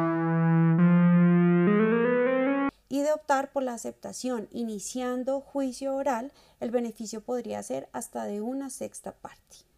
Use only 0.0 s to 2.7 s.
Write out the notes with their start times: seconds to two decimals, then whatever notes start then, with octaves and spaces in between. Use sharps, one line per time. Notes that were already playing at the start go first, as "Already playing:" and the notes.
Already playing: E3
0.78 F3
1.67 G#3
1.79 A3
1.92 A#3
2.05 B3
2.27 C4
2.46 C#4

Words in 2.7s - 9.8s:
Y de optar por la aceptación iniciando juicio oral, el beneficio podría ser hasta de una sexta parte.